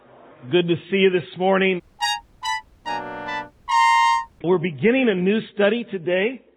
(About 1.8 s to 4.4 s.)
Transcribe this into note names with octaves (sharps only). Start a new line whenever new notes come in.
G#5 A#5
A5 B5
B2 F#3 A#3 D4 G#5 A#5
A5 B5
A#5 C6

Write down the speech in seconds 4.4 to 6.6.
We're beginning a new study today.